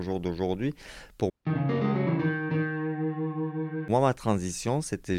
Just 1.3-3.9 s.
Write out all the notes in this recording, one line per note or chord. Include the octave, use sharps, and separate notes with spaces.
D#3
C#3
A#3
G#3
F#3
E3
D#3
D#3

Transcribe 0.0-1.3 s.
jour d'aujourd'hui. Pour